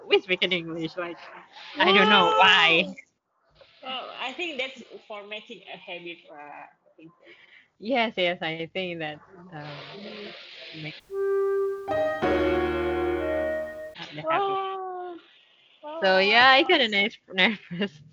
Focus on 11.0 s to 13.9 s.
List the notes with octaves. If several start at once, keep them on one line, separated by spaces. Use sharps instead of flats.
G4
D4 D#5 G5
D#2 F4 F#4 C#5
D#5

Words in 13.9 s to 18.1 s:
up the habit. Oh, So yeah, I oh. kind of nervous.